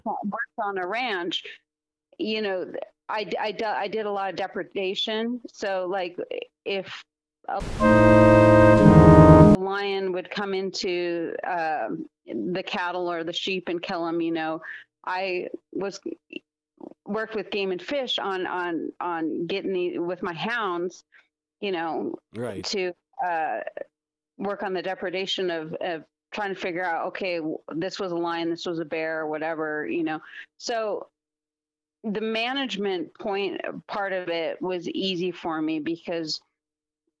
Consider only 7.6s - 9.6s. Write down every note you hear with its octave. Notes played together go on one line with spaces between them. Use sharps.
A2 D#4 C5
E2 G#2 D3 D#3 G#3 D#4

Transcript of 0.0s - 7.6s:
yeah. on, works on a ranch, you know, I, I, I did a lot of depredation. So, like, if a